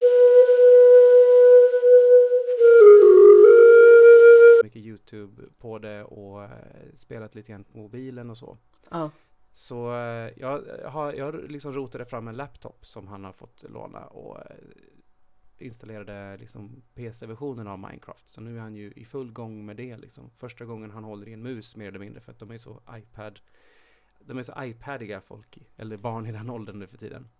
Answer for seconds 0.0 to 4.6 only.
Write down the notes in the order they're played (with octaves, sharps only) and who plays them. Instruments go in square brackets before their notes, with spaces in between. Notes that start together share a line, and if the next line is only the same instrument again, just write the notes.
[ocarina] B4
B4
A#4
G#4
F#4
G#4
A#4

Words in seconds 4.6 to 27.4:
mycket YouTube på det och eh, spelat lite grann på mobilen och så. Ja, Så eh, jag har, jag liksom rotade fram en laptop som han har fått låna och installerade liksom PC-versionen av Minecraft. Så nu är han ju i full gång med det liksom. Första gången han håller i en mus mer eller mindre för att de är så iPad de är så iPadiga folk, eller barn i den åldern nu för tiden.